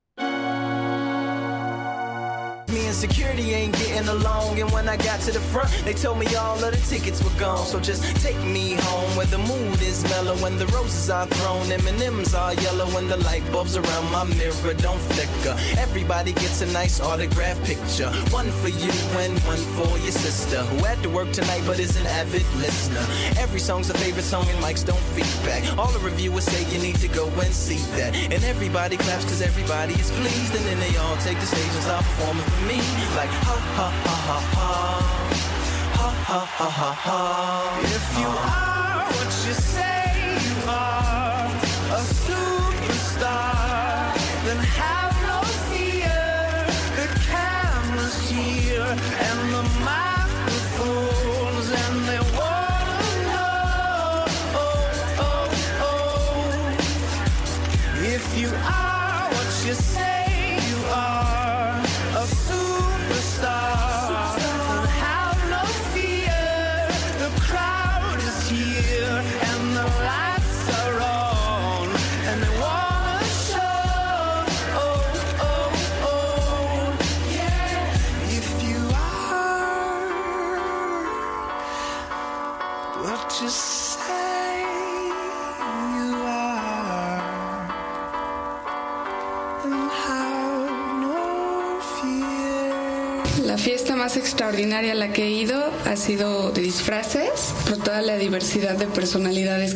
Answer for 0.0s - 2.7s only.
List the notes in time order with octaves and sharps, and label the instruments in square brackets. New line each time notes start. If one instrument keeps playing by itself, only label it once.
[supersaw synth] A#2 F#5 [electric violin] C#4